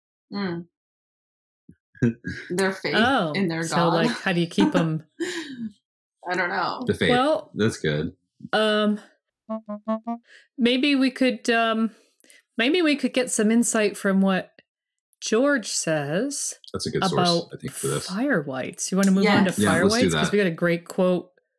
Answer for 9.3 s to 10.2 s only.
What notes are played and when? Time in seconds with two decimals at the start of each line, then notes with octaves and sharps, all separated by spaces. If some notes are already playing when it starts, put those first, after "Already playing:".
9.50 A3
9.69 G#3
9.88 A3
10.07 A#3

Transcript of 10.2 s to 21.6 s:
maybe we could, um, maybe we could get some insight from what George says That's a good about source, I think, for this. fire whites. You want to move on to Yes. Yeah, fire whites because we got a great quote